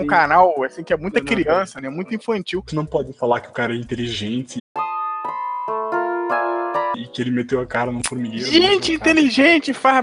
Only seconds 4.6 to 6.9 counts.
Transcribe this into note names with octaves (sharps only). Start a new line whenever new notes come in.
A5 C6 D#6
B5 C6
A3
F4 A#4
F4 D5 E5 G#5
D5 A#5 B5